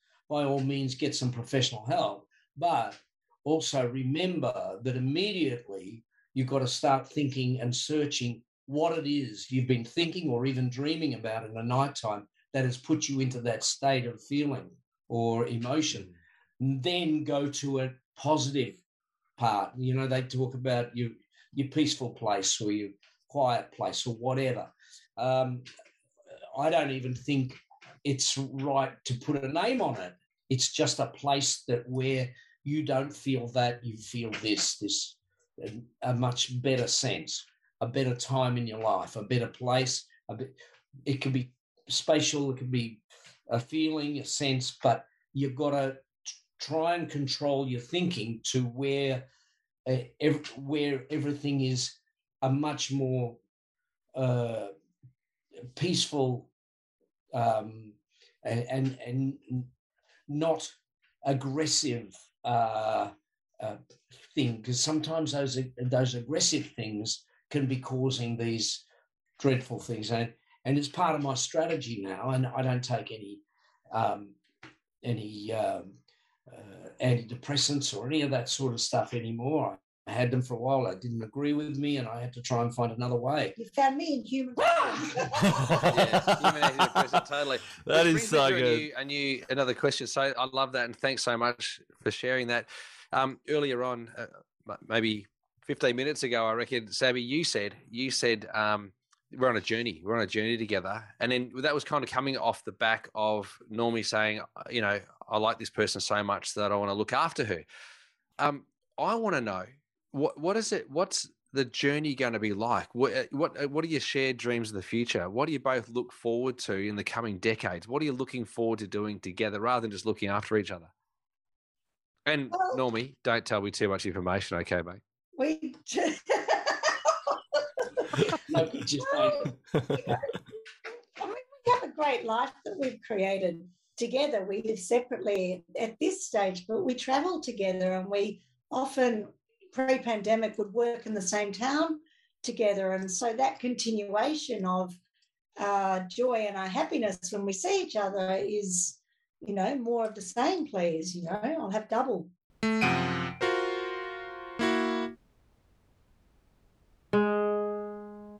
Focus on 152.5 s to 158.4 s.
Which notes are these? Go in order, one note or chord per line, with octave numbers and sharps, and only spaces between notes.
A3
F#2 C3 F3 F#5 D7 D#7
F4 F#4 A#4 C5
A#3 E4 F#4
G#3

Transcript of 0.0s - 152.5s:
by all means get some professional help. But also remember that immediately you've got to start thinking and searching what it is you've been thinking or even dreaming about in the nighttime that has put you into that state of feeling or emotion. Then go to a positive part. You know, they talk about your your peaceful place or your quiet place or whatever. Um, I don't even think it's right to put a name on it. It's just a place that where you don't feel that you feel this, this a much better sense, a better time in your life, a better place. A bit, it could be spatial, it could be a feeling, a sense, but you've got to try and control your thinking to where uh, where everything is a much more uh, peaceful um, and, and and not aggressive uh, uh, thing because sometimes those those aggressive things can be causing these dreadful things and and it's part of my strategy now and I don't take any um, any um, uh, antidepressants or any of that sort of stuff anymore. I had them for a while. They didn't agree with me, and I had to try and find another way. You found me in human. Yeah, totally. That Which is so to a good. new- A new, another question. So I love that, and thanks so much for sharing that. Um, earlier on, uh, maybe 15 minutes ago, I reckon, Sabby, you said you said um, we're on a journey. We're on a journey together, and then that was kind of coming off the back of Normie saying, uh, you know, I like this person so much that I want to look after her. Um, I want to know what what is it? What's the journey going to be like? What uh, what uh, what are your shared dreams of the future? What do you both look forward to in the coming decades? What are you looking forward to doing together rather than just looking after each other? And Well- Normie, don't tell me too much information, okay, mate? We No pictures, mate. I mean, we have a great life that we've created together. We live separately at this stage, but we travel together and we often, pre pandemic, would work in the same town together. And so that continuation of our joy and our happiness when we see each other is, you know, more of the same, please. You know, I'll have double